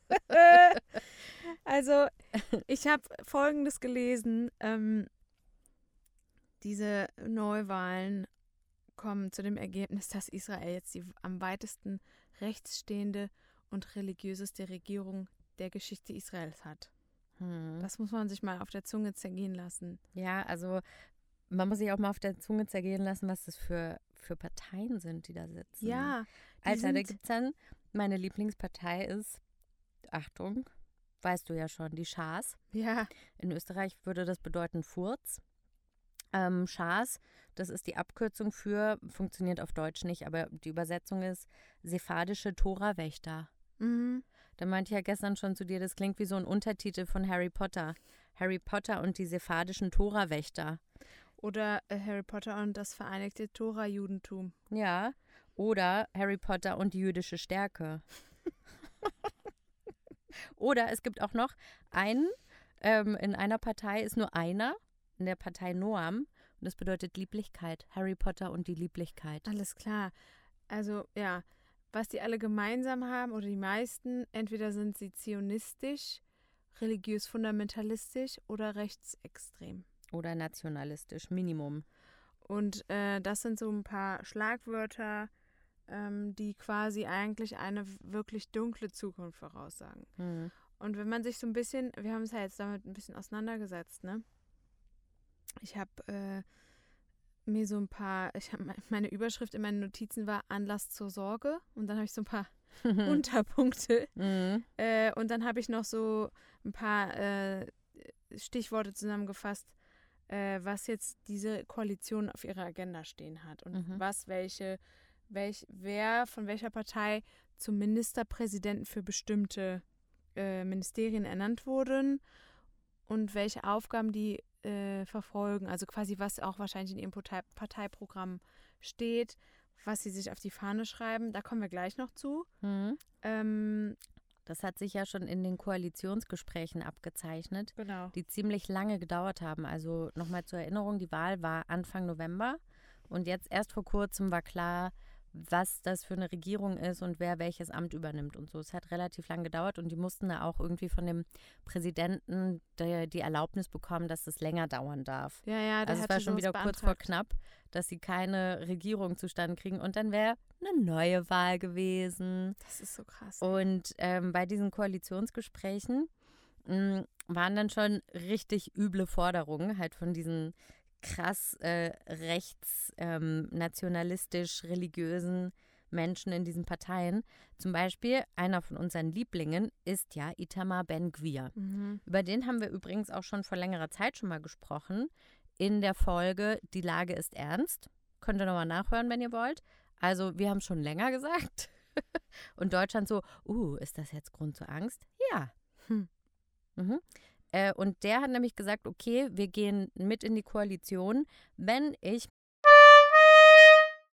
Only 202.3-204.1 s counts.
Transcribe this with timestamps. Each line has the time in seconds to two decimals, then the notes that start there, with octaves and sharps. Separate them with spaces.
202.66 D5
203.12 D#5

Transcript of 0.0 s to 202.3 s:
also, ich habe Folgendes gelesen. Ähm, Diese Neuwahlen kommen zu dem Ergebnis, dass Israel jetzt die am weitesten rechtsstehende und religiöseste Regierung der Geschichte Israels hat. Hm. Das muss man sich mal auf der Zunge zergehen lassen. Ja, also man muss sich auch mal auf der Zunge zergehen lassen, was das für, für Parteien sind, die da sitzen. Ja, Alter, da gibt es dann, meine Lieblingspartei ist, Achtung, weißt du ja schon, die Schas. Ja, In Österreich würde das bedeuten Furz. Ähm, Schas, das ist die Abkürzung für, funktioniert auf Deutsch nicht, aber die Übersetzung ist sephardische Torawächter. Mhm. Da meinte ich ja gestern schon zu dir, das klingt wie so ein Untertitel von Harry Potter. Harry Potter und die sephardischen Torawächter. Oder äh, Harry Potter und das Vereinigte Tora-Judentum. Ja. Oder Harry Potter und die jüdische Stärke. Oder es gibt auch noch einen, ähm, in einer Partei ist nur einer, in der Partei Noam. Und das bedeutet Lieblichkeit. Harry Potter und die Lieblichkeit. Alles klar. Also ja, was die alle gemeinsam haben oder die meisten, entweder sind sie zionistisch, religiös fundamentalistisch oder rechtsextrem. Oder nationalistisch, Minimum. Und äh, das sind so ein paar Schlagwörter, ähm, die quasi eigentlich eine wirklich dunkle Zukunft voraussagen. Hm. Und wenn man sich so ein bisschen, wir haben uns ja jetzt damit ein bisschen auseinandergesetzt, ne? Ich habe äh, mir so ein paar, ich habe meine Überschrift in meinen Notizen war Anlass zur Sorge und dann habe ich so ein paar Unterpunkte Mhm. äh, und dann habe ich noch so ein paar äh, Stichworte zusammengefasst, äh, was jetzt diese Koalition auf ihrer Agenda stehen hat und Mhm. was welche, welch, wer von welcher Partei zum Ministerpräsidenten für bestimmte äh, Ministerien ernannt wurden und welche Aufgaben die äh, verfolgen, also quasi was auch wahrscheinlich in ihrem Partei Parteiprogramm steht, was sie sich auf die Fahne schreiben, da kommen wir gleich noch zu. Mhm. Ähm, Das hat sich ja schon in den Koalitionsgesprächen abgezeichnet. genau. die ziemlich lange gedauert haben. Also nochmal zur Erinnerung, die Wahl war Anfang November und jetzt erst vor kurzem war klar, was das für eine Regierung ist und wer welches Amt übernimmt und so. Es hat relativ lang gedauert und die mussten da auch irgendwie von dem Präsidenten die, die Erlaubnis bekommen, dass es länger dauern darf. Ja, ja, der Also es war schon wieder kurz vor beantragt. knapp, dass sie keine Regierung zustande kriegen und dann wäre eine neue Wahl gewesen. Das ist so krass. Und ähm, bei diesen Koalitionsgesprächen mh, waren dann schon richtig üble Forderungen, halt von diesen krass äh, rechts, ähm, nationalistisch, religiösen Menschen in diesen Parteien. Zum Beispiel einer von unseren Lieblingen ist ja Itamar Ben-Gvir. Mhm. Über den haben wir übrigens auch schon vor längerer Zeit schon mal gesprochen. In der Folge Die Lage ist ernst. Könnt ihr nochmal nachhören, wenn ihr wollt. Also, wir haben schon länger gesagt. Und Deutschland so, uh, ist das jetzt Grund zur Angst? Ja. Hm. Mhm. Äh, und der hat nämlich gesagt, okay, wir gehen mit in die Koalition, wenn ich